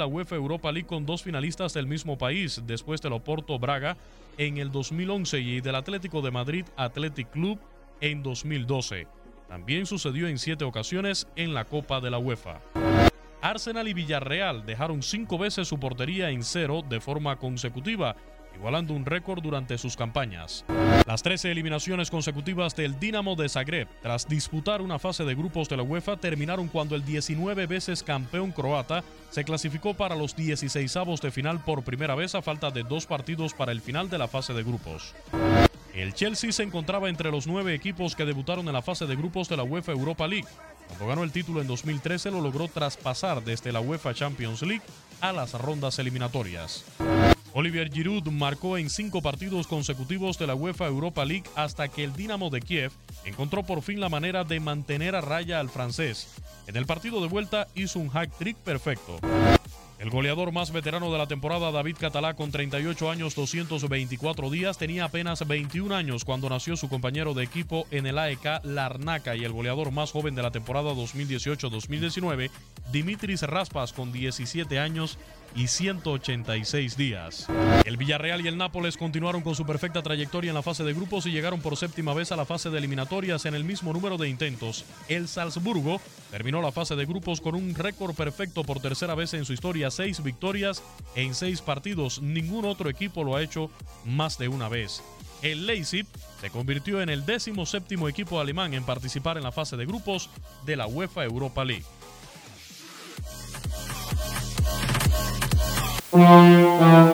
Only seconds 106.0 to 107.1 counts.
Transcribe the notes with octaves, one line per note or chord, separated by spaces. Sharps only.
F3
E3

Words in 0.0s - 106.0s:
UEFA Europa League con dos finalistas del mismo país, después del Oporto Braga en el 2011 y del Atlético de Madrid Athletic Club en 2012. También sucedió en siete ocasiones en la Copa de la UEFA. Arsenal y Villarreal dejaron cinco veces su portería en cero de forma consecutiva, igualando un récord durante sus campañas. Las 13 eliminaciones consecutivas del Dinamo de Zagreb, tras disputar una fase de grupos de la UEFA, terminaron cuando el 19 veces campeón croata se clasificó para los 16 de final por primera vez a falta de dos partidos para el final de la fase de grupos. El Chelsea se encontraba entre los nueve equipos que debutaron en la fase de grupos de la UEFA Europa League. Cuando ganó el título en 2013 lo logró traspasar desde la UEFA Champions League a las rondas eliminatorias. Olivier Giroud marcó en cinco partidos consecutivos de la UEFA Europa League hasta que el Dinamo de Kiev encontró por fin la manera de mantener a raya al francés. En el partido de vuelta hizo un hack trick perfecto. El goleador más veterano de la temporada, David Catalá, con 38 años 224 días, tenía apenas 21 años cuando nació su compañero de equipo en el AEK Larnaca y el goleador más joven de la temporada 2018-2019, Dimitris Raspas, con 17 años y 186 días. El Villarreal y el Nápoles continuaron con su perfecta trayectoria en la fase de grupos y llegaron por séptima vez a la fase de eliminatorias en el mismo número de intentos. El Salzburgo terminó la fase de grupos con un récord perfecto por tercera vez en su historia, seis victorias en seis partidos. Ningún otro equipo lo ha hecho más de una vez. El Leipzig se convirtió en el décimo séptimo equipo alemán en participar en la fase de grupos de la UEFA Europa League.